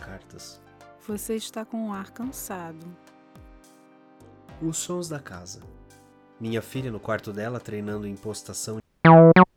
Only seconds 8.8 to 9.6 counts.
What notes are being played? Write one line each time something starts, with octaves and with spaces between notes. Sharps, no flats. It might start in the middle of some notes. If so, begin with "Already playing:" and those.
E3
F#3